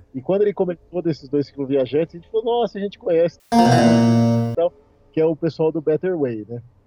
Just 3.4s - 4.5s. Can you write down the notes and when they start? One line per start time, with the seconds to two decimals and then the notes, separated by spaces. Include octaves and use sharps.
3.52 A#3
3.59 F3
3.65 B2
3.72 E3
3.78 A#2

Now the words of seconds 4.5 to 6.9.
tal, que é o pessoal do Better Way, né?